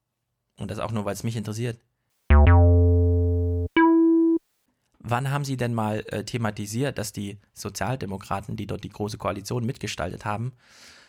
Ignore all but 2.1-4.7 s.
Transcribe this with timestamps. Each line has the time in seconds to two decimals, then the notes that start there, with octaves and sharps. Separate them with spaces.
2.30 D2
2.47 F2
3.76 E4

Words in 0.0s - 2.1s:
und das auch nur, weil es mich interessiert,